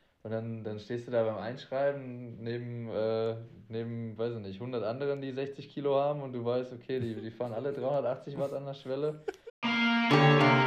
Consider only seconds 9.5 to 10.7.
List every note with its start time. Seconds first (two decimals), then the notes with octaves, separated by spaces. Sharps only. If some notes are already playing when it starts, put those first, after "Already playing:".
9.65 A#3 F5
10.11 D3 G4 C#5
10.41 C3 A#4 F5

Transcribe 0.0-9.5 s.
Und dann, dann stehst du da beim Einschreiben neben, äh, neben, weiß ich nicht, 100 anderen, die 60 Kilo haben und du weißt, okay, die, die fahren alle 380 Watt an der Schwelle.